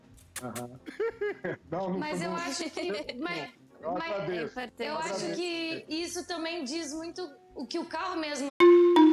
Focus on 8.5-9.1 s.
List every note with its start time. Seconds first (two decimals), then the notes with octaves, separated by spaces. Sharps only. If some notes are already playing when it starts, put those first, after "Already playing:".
8.60 F4
8.96 D#4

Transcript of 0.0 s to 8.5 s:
Uhum. não, não, mas não, eu acho que. Mas, eu, mas, eu acho que isso também diz muito o que o carro mesmo